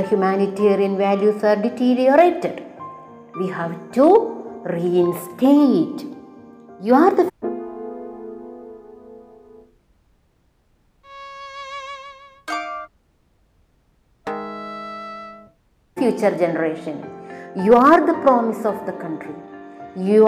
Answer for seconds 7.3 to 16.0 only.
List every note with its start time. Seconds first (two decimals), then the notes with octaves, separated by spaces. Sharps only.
7.42 A3 B3 F4 G#4
11.07 C#5
12.48 D#4 F5 D6
14.27 D#3 G#3 E5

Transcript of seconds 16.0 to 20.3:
future generation. You are the promise of the country. You